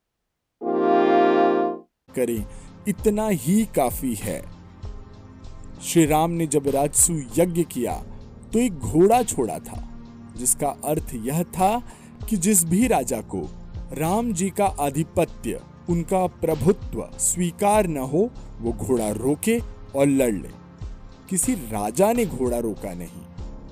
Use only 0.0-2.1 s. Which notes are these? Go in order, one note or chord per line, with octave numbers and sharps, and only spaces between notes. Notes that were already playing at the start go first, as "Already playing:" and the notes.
F3 A#3 C4 D#4 F4 G4